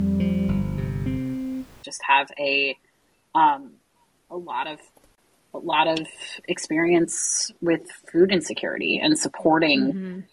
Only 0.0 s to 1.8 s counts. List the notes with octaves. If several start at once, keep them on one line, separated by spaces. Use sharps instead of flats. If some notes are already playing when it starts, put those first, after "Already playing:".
Already playing: F2 G3
F3
G1
C3
C4